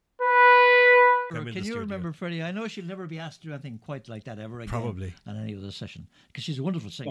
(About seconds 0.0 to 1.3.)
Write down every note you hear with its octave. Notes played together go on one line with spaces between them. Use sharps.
B4